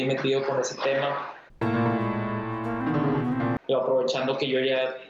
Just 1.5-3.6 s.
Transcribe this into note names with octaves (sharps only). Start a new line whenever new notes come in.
A2 A#3
A#2
A2
G#3
A#3
C4
D#3
D3 B3
C#3
C3
B2 C4
B3
C4
A#2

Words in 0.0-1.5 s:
metido con ese tema,